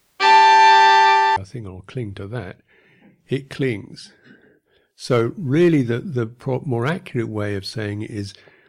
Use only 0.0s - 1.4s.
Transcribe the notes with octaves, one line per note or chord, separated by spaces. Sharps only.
G4 A5